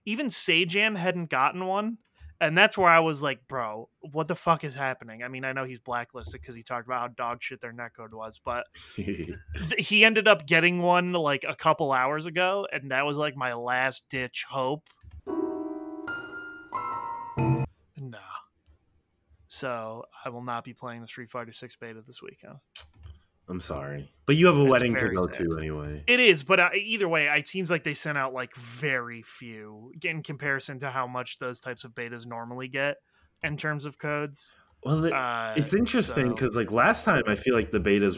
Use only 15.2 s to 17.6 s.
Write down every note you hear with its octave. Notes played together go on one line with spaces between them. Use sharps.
D#4 E4 F#4 G4
F6
B5 C6 E6
A#5
F#1 C2 A#3 E4 A5 D#7